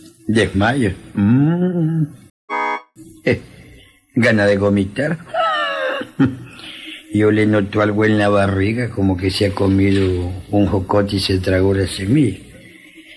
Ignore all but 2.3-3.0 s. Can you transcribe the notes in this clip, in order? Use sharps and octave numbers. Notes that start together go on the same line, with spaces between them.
B3 D#4 G#4 C#6